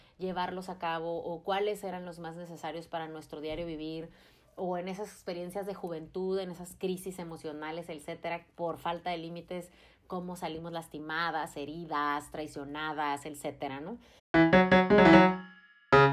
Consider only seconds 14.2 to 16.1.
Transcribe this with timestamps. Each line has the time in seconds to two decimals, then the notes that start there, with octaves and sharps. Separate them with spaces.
14.34 E3
14.53 F#3
14.71 F#3
14.90 G#3
14.98 F#3
15.05 E3
15.13 F#3
15.93 C#3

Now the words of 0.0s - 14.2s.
llevarlos a cabo o cuáles eran los más necesarios para nuestro diario vivir o en esas experiencias de juventud, en esas crisis emocionales, etcétera, por falta de límites, cómo salimos lastimadas, heridas, traicionadas, etcétera, ¿no?